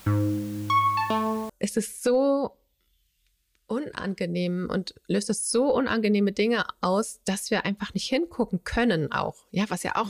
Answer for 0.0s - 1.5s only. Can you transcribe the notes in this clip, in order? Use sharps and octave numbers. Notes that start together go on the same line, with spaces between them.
G#2
C#6
A5
A3